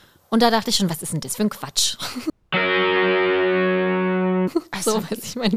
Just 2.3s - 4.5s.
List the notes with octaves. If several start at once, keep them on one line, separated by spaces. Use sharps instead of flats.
F#3 A#4